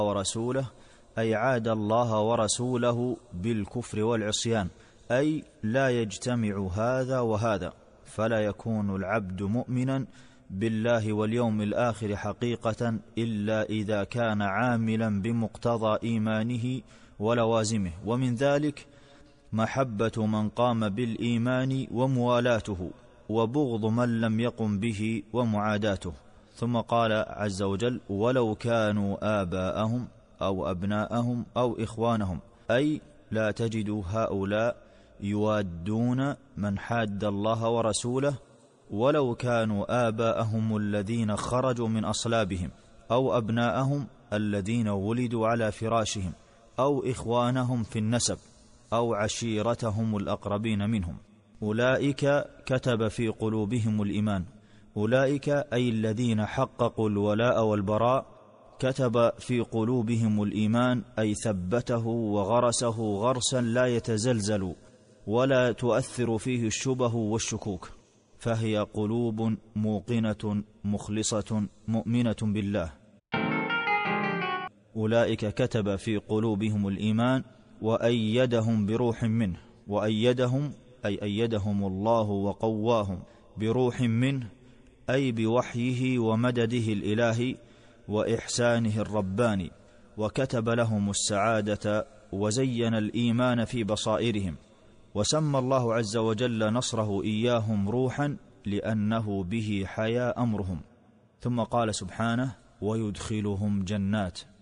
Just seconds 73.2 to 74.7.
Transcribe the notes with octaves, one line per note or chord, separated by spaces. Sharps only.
D#3 F#3 A3 C4 A#4
A4
A#4
G#4
D3 F3 G#3 G4
G4
F#4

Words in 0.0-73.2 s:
ورسوله أي عاد الله ورسوله بالكفر والعصيان أي لا يجتمع هذا وهذا فلا يكون العبد مؤمنا بالله واليوم الآخر حقيقة إلا إذا كان عاملا بمقتضى إيمانه ولوازمه. ومن ذلك محبة من قام بالإيمان وموالاته وبغض من لم يقم به ومعاداته. ثم قال عز وجل ولو كانوا آباءهم أو أبناءهم أو إخوانهم أي لا تجد هؤلاء يوادون من حاد الله ورسوله ولو كانوا آباءهم الذين خرجوا من أصلابهم أو أبناءهم الذين ولدوا على فراشهم أو إخوانهم في النسب أو عشيرتهم الأقربين منهم أولئك كتب في قلوبهم الإيمان. أولئك أي الذين حققوا الولاء والبراء كتب في قلوبهم الإيمان أي ثبته وغرسه غرسا لا يتزلزل ولا تؤثر فيه الشبه والشكوك فهي قلوب موقنة مخلصة مؤمنة بالله.